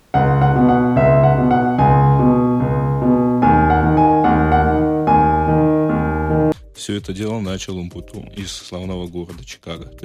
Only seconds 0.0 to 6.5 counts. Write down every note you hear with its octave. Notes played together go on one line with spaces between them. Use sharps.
C#2 F#5
F#5
B2
F#5
C#2 E5
F#5
B2
F#5
C#2 G#5
B2
C#2
B2
D#2 G#5
F#5
D#3
G#5
D#2 F#5
F#5
D#3
D#2 G#5
D#3
D#2
D#3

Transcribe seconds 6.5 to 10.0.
все это дело начал Умпутун из славного города Чикаго. То